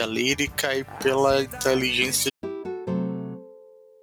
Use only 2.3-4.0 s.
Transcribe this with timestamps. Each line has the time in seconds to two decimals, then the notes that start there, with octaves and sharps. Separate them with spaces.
2.43 E4 G4
2.65 F#4 A4
2.87 C3 F#3 A3 A4 C5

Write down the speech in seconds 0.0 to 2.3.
lírica e pela inteligência